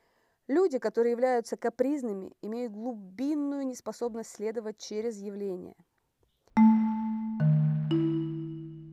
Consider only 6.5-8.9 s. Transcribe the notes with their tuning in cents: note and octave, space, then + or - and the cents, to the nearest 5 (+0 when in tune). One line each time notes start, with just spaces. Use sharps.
A3 +5
D#3 -20
E4 -10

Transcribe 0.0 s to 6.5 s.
Люди, которые являются капризными, имеют глубинную неспособность следовать через явления.